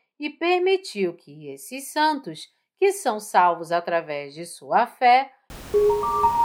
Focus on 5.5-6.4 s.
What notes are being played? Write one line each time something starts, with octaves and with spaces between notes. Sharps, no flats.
G#4
A#5
D6
A#5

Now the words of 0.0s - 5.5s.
e permitiu que esses santos, que são salvos através de sua fé,